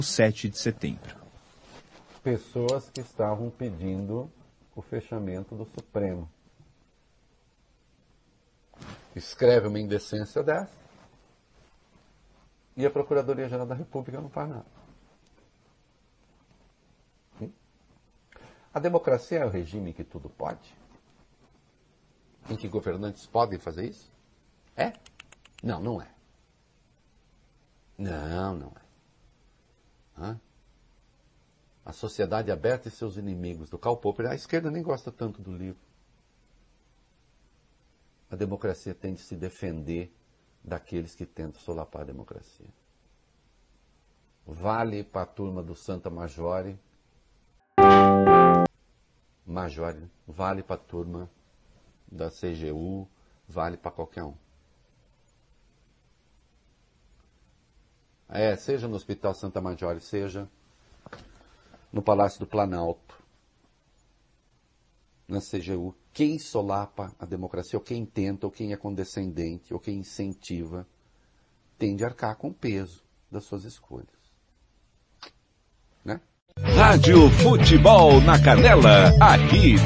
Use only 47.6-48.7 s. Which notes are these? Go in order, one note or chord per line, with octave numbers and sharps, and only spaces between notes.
G2 G4
F2 G4